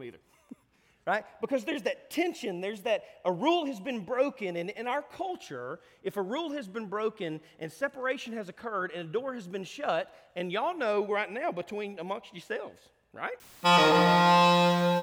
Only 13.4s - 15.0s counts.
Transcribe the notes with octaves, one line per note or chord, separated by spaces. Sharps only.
F3
D#3
F3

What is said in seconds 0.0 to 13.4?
either right? Because there's that tension, there's that a rule has been broken. And in our culture, if a rule has been broken and separation has occurred and a door has been shut, and y'all know right now between amongst yourselves, right?